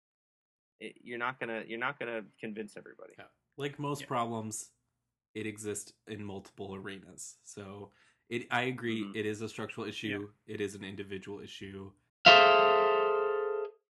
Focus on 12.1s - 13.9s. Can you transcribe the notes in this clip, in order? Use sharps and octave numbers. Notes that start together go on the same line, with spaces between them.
G#4 A4 C5 E5 F5